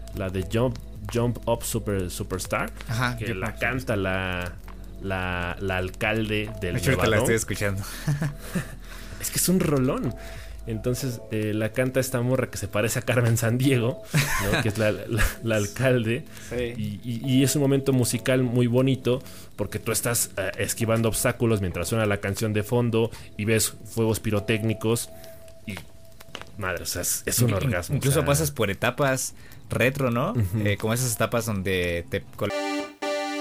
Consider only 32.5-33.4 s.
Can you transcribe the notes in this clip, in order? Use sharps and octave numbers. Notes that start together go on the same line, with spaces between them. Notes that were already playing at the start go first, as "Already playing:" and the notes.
Already playing: D4 G4
D4 G4